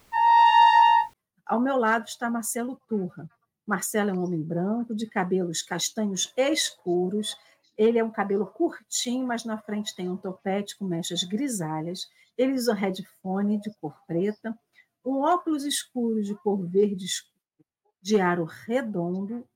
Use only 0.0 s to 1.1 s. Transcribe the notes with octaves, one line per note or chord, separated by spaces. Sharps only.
A5 A#5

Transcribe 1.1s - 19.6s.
Ao meu lado está Marcelo Turra, Marcelo é um homem branco, de cabelos castanhos escuros. Ele é um cabelo curtinho, mas na frente tem um topete com mechas grisalhas. Ele usa um headphone de cor preta, um óculos escuros de cor verde de aro redondo.